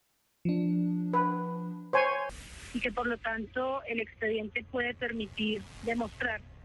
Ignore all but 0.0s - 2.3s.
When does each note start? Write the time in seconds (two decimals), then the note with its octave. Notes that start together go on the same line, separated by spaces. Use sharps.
0.45 F3 D4
1.13 B4
1.93 C5 C#5 G#5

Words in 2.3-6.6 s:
y que por lo tanto el expediente puede permitir demostrar